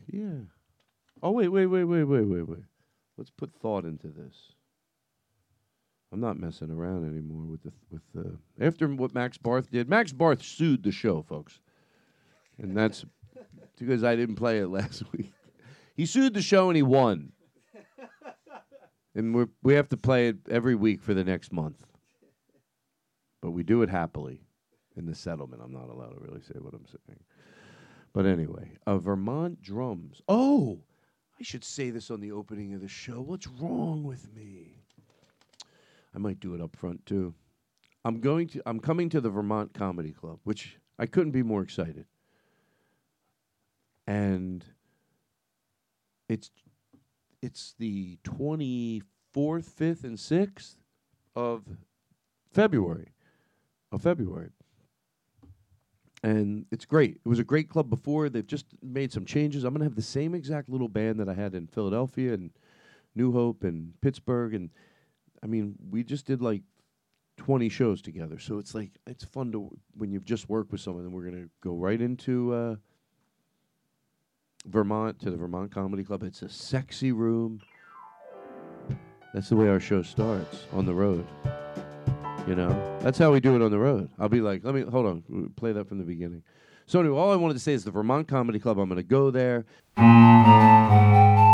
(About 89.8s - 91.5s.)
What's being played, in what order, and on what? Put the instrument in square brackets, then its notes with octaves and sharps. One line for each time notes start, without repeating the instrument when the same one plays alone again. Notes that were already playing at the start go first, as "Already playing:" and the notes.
[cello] A#2 [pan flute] G#5
[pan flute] A5
[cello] A2 [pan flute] A#5
[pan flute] A5
[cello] G#2 [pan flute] F#5
[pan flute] G5
A5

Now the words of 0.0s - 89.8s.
Yeah. Oh, wait, wait, wait, wait, wait, wait, wait. Let's put thought into this. I'm not messing around anymore with the with the after what Max Barth did. Max Barth sued the show, folks, and that's because I didn't play it last week. He sued the show and he won, and we we have to play it every week for the next month. But we do it happily in the settlement. I'm not allowed to really say what I'm saying. But anyway, uh, Vermont drums. Oh, I should say this on the opening of the show. What's wrong with me? I might do it up front too. I'm going to I'm coming to the Vermont Comedy Club, which I couldn't be more excited. And it's it's the 24th, 5th and 6th of February. Of February. And it's great. It was a great club before. They've just made some changes. I'm going to have the same exact little band that I had in Philadelphia and New Hope and Pittsburgh and I mean, we just did like 20 shows together. So it's like it's fun to when you've just worked with someone and we're going to go right into uh, Vermont to the Vermont Comedy Club. It's a sexy room. That's the way our show starts on the road. You know, that's how we do it on the road. I'll be like, let me hold on, play that from the beginning. So anyway, all I wanted to say is the Vermont Comedy Club. I'm going to go there.